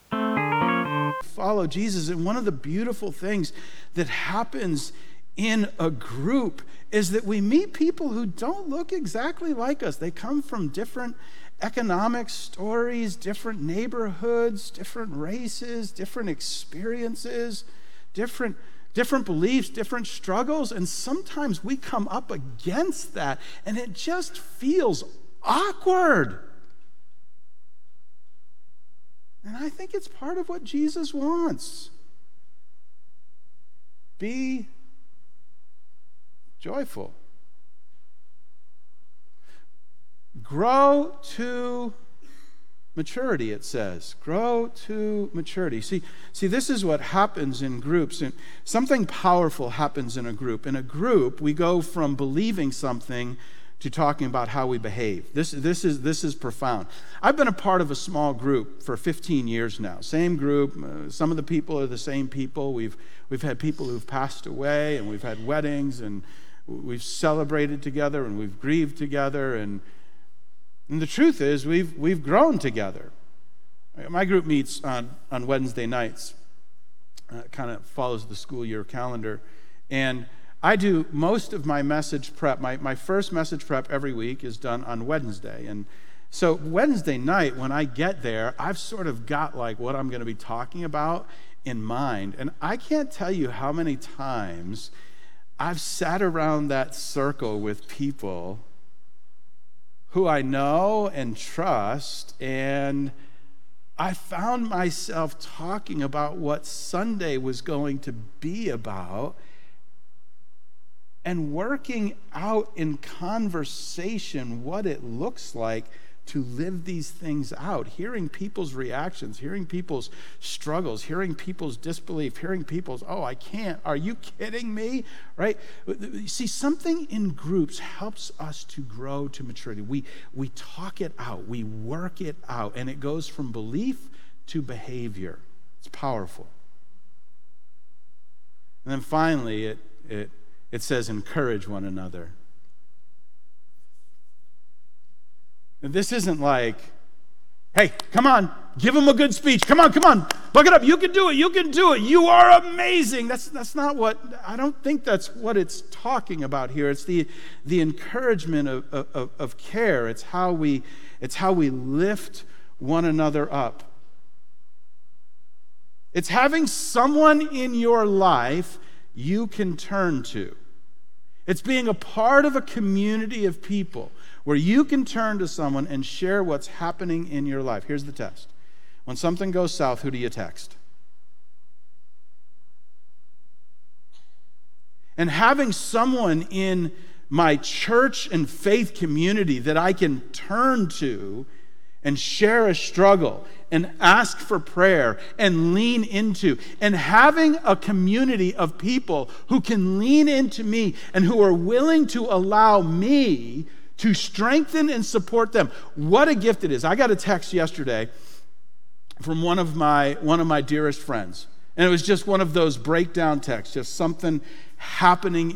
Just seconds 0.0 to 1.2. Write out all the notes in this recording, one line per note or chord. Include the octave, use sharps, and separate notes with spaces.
A3 C4
D3 G#4
A#4
F3 A#3 C#4
C#5
D3 C5